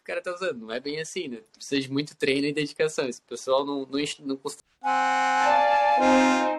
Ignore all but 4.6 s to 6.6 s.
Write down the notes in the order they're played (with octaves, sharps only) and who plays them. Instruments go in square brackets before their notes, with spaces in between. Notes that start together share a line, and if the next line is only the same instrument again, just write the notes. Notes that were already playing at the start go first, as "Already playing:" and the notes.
[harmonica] C4 F#5 [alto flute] G#5
[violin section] D5 F5 A5
[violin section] C4 D#4 C5 [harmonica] F4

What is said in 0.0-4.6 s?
cara tá usando. Não é bem assim, né? Precisa de muito treino e dedicação. Esse pessoal não, não, não